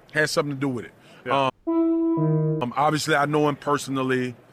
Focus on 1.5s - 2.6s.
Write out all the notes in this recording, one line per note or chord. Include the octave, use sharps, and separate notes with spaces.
E4
D#3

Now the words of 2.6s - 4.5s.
Um, obviously, I know him personally,